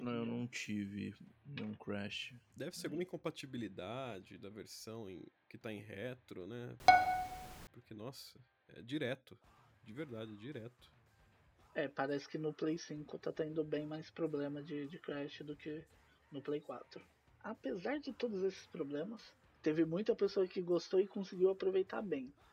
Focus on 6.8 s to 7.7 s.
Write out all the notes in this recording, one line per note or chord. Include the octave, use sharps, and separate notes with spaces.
F#5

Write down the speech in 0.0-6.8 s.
não, eu não tive nenhum crash. Deve ser alguma incompatibilidade da versão em- que tá em retro, né?